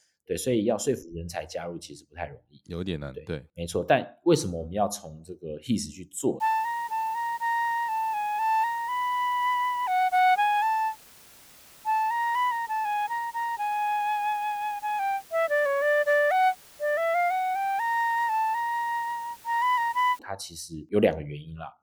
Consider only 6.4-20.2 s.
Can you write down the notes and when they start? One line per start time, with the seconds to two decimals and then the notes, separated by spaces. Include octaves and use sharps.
6.41 A5
6.65 A#5
6.90 A5
7.15 A#5
7.40 A#5
7.89 A5
8.14 G#5
8.39 A5
8.64 A#5
8.88 B5
9.87 F#5
10.12 F#5
10.37 G#5
10.62 A5
11.86 A5
12.11 A#5
12.35 B5
12.51 A#5
12.68 A5
12.85 G#5
13.09 A#5
13.34 A#5
13.58 G#5
14.82 G#5
14.99 G5
15.32 E5
15.49 D5
15.66 C#5
15.82 D5
16.06 D5
16.31 F#5
16.80 D5
16.97 E5
17.15 F5
17.30 F#5
17.55 G5
17.79 A#5
18.29 A5
18.54 A#5
19.46 A#5
19.62 B5
19.78 A#5
19.95 B5